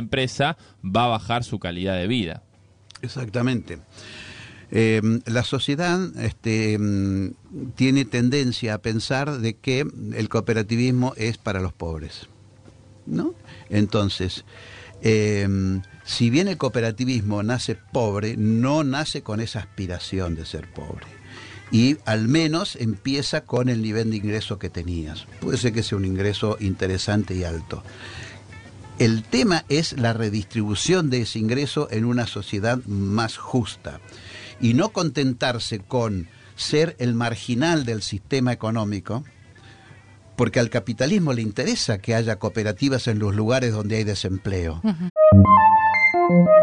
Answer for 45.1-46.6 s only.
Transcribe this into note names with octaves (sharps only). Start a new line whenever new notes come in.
D#5
G2
C6
A5
A5
C7
F4
F3
D#5